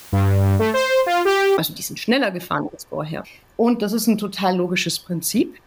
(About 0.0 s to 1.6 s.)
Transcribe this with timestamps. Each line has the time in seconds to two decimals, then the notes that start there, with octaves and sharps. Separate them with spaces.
0.12 G2
0.59 A3
0.74 C5
1.06 F4
1.25 G4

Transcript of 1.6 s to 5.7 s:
Also die sind schneller gefahren als vorher. Und das ist ein total logisches Prinzip.